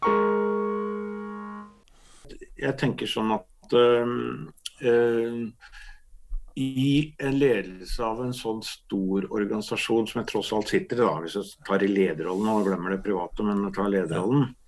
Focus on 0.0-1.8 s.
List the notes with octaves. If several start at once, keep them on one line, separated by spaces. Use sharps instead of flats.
G#3 A#4 C#6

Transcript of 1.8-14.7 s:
jeg tenker sånn at øh, øhm, i en ledelse av en sånn stor organisasjon som jeg tross alt sitter i, da, hvis jeg tar i lederrollen og glemmer det private, men tar lederrollen,